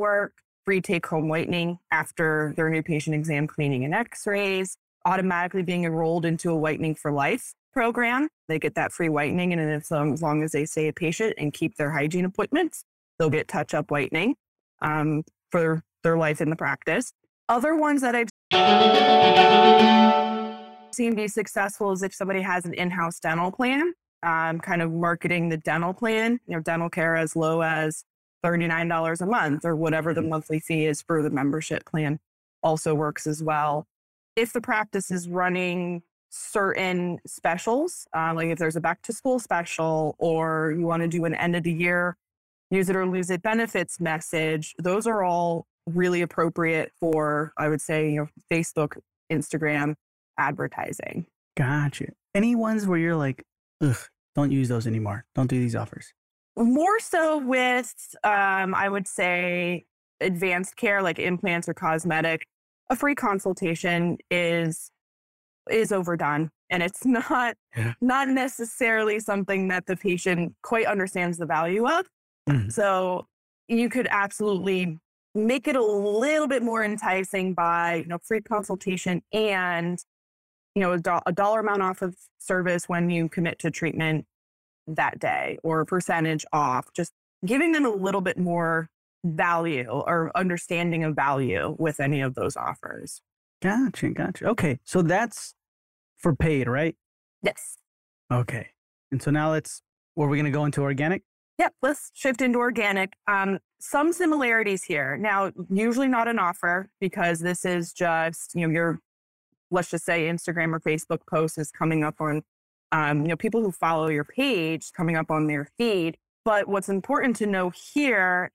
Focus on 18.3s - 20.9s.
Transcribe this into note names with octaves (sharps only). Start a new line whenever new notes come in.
F#3 F#4 A4 D5
G#3
A3
C#4 F#4 A4 D5
A3
F#3
F#3 F#4 A4 D5
G#3
A3
A3 F#4 A4 D5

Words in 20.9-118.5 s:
seen be successful is if somebody has an in house dental plan, um, kind of marketing the dental plan, you know, dental care as low as $39 a month or whatever the monthly fee is for the membership plan also works as well. If the practice is running certain specials, uh, like if there's a back to school special or you want to do an end of the year use it or lose it benefits message, those are all really appropriate for, I would say, you know, Facebook, Instagram advertising. Gotcha. Any ones where you're like, ugh, don't use those anymore. Don't do these offers. More so with, um, I would say, advanced care like implants or cosmetic. A free consultation is is overdone and it's not yeah. not necessarily something that the patient quite understands the value of mm. so you could absolutely make it a little bit more enticing by you know free consultation and you know a, do- a dollar amount off of service when you commit to treatment that day or a percentage off just giving them a little bit more value or understanding of value with any of those offers Gotcha, gotcha. Okay, so that's for paid, right? Yes. Okay. And so now let's, were we going to go into organic? Yep, let's shift into organic. Um, some similarities here. Now, usually not an offer because this is just, you know, your, let's just say Instagram or Facebook post is coming up on, um, you know, people who follow your page coming up on their feed. But what's important to know here